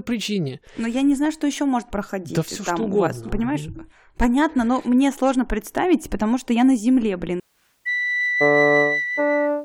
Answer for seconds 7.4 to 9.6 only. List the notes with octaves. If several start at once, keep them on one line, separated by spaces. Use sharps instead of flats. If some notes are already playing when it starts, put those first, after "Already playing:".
B6
D3
D4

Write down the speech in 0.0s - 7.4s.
причине. Но я не знаю, что еще может проходить. Да всё, там что у вас, угодно. Понимаешь? Понятно, но мне сложно представить, потому что я на земле, блин.